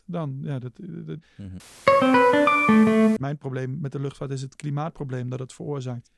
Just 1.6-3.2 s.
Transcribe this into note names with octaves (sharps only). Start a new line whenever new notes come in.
C#5
C4
B4
D4
D6
A3
A3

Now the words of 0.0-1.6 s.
Dan, ja, dat, dat, Mhm.